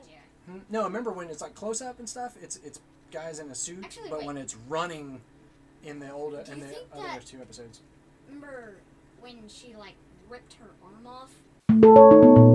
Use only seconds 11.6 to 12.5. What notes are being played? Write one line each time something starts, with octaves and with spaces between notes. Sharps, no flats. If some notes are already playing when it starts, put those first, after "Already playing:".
A3
A4
C#5
D#4
B3
A#2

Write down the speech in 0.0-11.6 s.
CGI. Hmm, No, remember when it's like close up and stuff? It's it's guys in a suit, Actually, but wait. when it's running in the older Do in you the think other that- two episodes. Remember when she like ripped her arm off